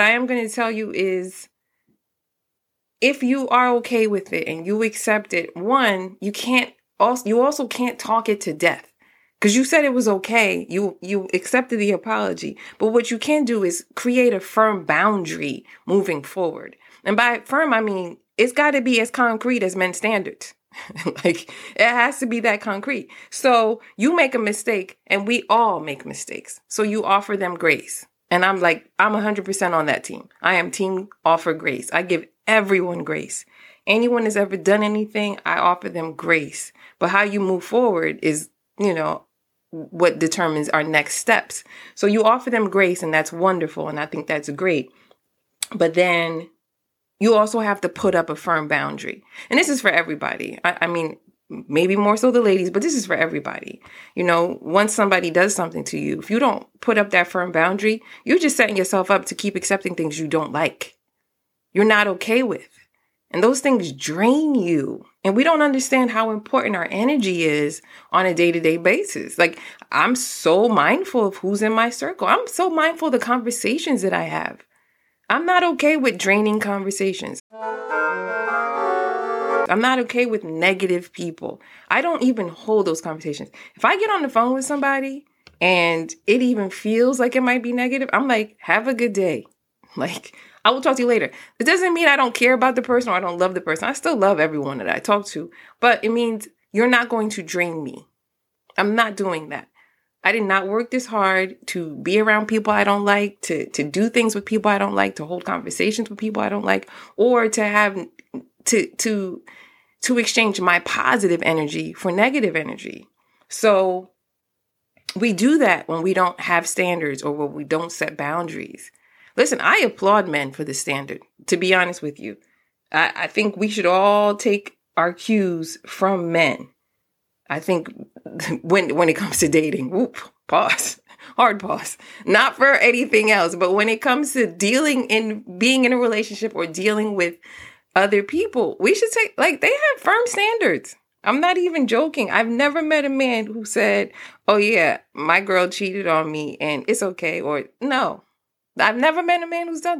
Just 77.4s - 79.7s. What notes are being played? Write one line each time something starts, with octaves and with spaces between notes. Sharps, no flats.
A3
A4 B4
C4
D#4 A#4 C5
F#3
A3
A#3 G#4 A#4
C#4
G4 A4
F#4
A#3
A#3
C#4
A#4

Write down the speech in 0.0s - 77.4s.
I am going to tell you is if you are okay with it and you accept it, one, you can't also you also can't talk it to death. Cuz you said it was okay. You you accepted the apology. But what you can do is create a firm boundary moving forward. And by firm I mean it's got to be as concrete as men's standards. like it has to be that concrete. So you make a mistake and we all make mistakes. So you offer them grace. And I'm like, I'm 100% on that team. I am team offer grace. I give everyone grace. Anyone has ever done anything, I offer them grace. But how you move forward is, you know, what determines our next steps. So you offer them grace and that's wonderful. And I think that's great. But then you also have to put up a firm boundary. And this is for everybody. I, I, mean, maybe more so the ladies, but this is for everybody. You know, once somebody does something to you, if you don't put up that firm boundary, you're just setting yourself up to keep accepting things you don't like, you're not okay with. And those things drain you. And we don't understand how important our energy is on a day to day basis. Like, I'm so mindful of who's in my circle. I'm so mindful of the conversations that I have. I'm not okay with draining conversations.